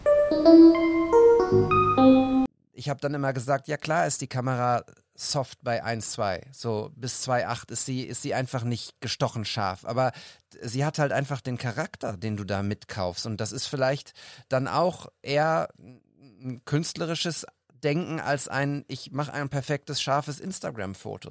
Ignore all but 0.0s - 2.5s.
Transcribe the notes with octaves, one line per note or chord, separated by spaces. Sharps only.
D5
D#4
E4
C6
A#4
F#4
G#1
D#6
C4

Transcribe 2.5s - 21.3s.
ich habe dann immer gesagt, ja klar ist die Kamera soft bei 1,2. So bis 2,8 ist sie, ist sie einfach nicht gestochen scharf. Aber sie hat halt einfach den Charakter, den du da mitkaufst. Und das ist vielleicht dann auch eher ein künstlerisches Denken als ein, ich mache ein perfektes, scharfes Instagram-Foto.